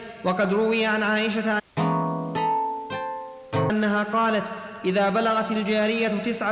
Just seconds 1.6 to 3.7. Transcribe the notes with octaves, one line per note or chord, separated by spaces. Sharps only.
E3 G#3 A#3 B3 C#4
A4 D#5 A#5 B5
C5 G5 A5
A2 C3 D#3 F#5 B5